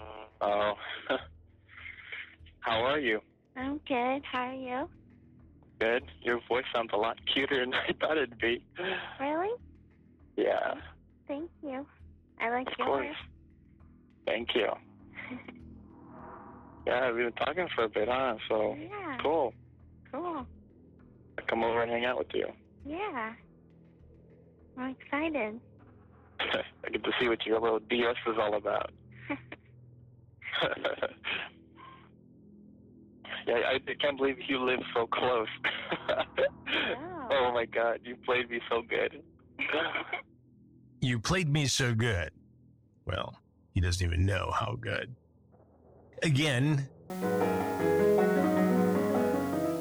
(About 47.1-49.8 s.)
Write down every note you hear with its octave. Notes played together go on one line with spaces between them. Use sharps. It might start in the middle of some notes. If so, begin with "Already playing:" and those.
Already playing: F#3
G#2 B4
F#2 A#4
F#2
E3 G#4
G#3
F#3 F#4
G#2 C#4
D#4
F#3
B3
G#2
G#3 C#4
C#4
F#2 B3
C#3 C#4
E3 D#4
E4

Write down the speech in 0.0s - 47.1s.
Oh. How are you? I'm good. How are you? Good. Your voice sounds a lot cuter than I thought it'd be. Really? Yeah, Thank you. I like of course. Thank you. Yeah, we've been talking for a bit, huh? So Yeah. cool. Cool. I'll come over and hang out with you. Yeah. I'm excited. I get to see what your little DS is all about. Yeah, I, I can't believe you live so close. oh my god, you played me so good. You played me so good. Well, he doesn't even know how good. Again,